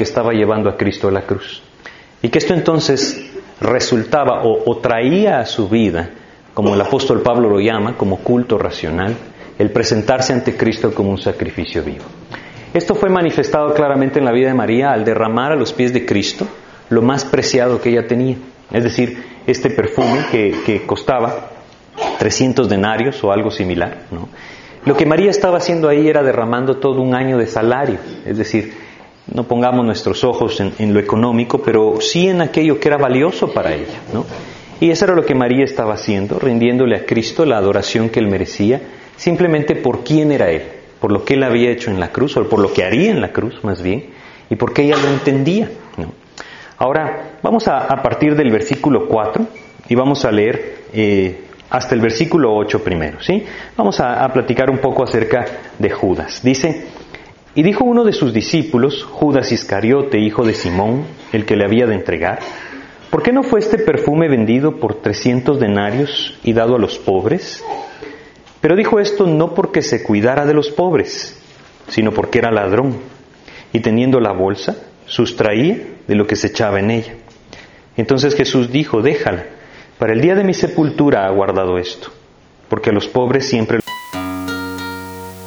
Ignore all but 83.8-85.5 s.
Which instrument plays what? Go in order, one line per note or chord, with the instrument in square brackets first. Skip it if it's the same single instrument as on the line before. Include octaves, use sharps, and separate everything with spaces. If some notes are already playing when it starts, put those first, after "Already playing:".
[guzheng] B5
F#2
A#4
A#4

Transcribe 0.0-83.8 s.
estaba llevando a Cristo a la cruz. Y que esto entonces resultaba o, traía a su vida, como el apóstol Pablo lo llama, como culto racional, el presentarse ante Cristo como un sacrificio vivo. Esto fue manifestado claramente en la vida de María al derramar a los pies de Cristo lo más preciado que ella tenía, es decir, este perfume que, costaba 300 denarios o algo similar. Lo que María estaba haciendo ahí era derramando todo un año de salario, es decir, no pongamos nuestros ojos en, lo económico, pero sí en aquello que era valioso para ella. Y eso era lo que María estaba haciendo, rindiéndole a Cristo la adoración que él merecía, simplemente por quién era él, por lo que él había hecho en la cruz, o por lo que haría en la cruz más bien, y porque ella lo entendía. Ahora, vamos a, partir del versículo 4 y vamos a leer eh, hasta el versículo 8 primero. ¿sí? Vamos a, a platicar un poco acerca de Judas. Dice, y dijo uno de sus discípulos, Judas Iscariote, hijo de Simón, el que le había de entregar, ¿por qué no fue este perfume vendido por trescientos denarios y dado a los pobres? Pero dijo esto no porque se cuidara de los pobres, sino porque era ladrón, y teniendo la bolsa, sustraía de lo que se echaba en ella. Entonces Jesús dijo, déjala, para el día de mi sepultura ha guardado esto, porque a los pobres siempre